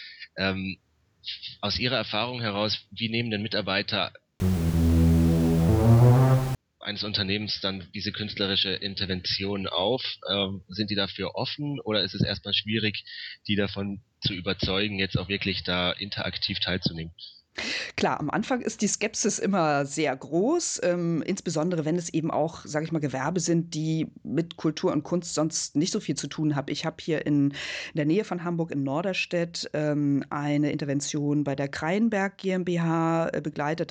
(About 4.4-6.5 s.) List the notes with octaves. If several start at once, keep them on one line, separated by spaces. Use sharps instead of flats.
F#2
E2
E2
A2
A#2
B2
C3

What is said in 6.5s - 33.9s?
eines Unternehmens dann diese künstlerische Intervention auf? Ähm, sind die dafür offen oder ist es erstmal schwierig, die davon zu überzeugen, jetzt auch wirklich da interaktiv teilzunehmen? Klar, am Anfang ist die Skepsis immer sehr groß, ähm, insbesondere wenn es eben auch, sage ich mal, Gewerbe sind, die mit Kultur und Kunst sonst nicht so viel zu tun haben. Ich habe hier in, in, der Nähe von Hamburg in Norderstedt ähm, eine Intervention bei der Kreinberg GmbH äh, begleitet.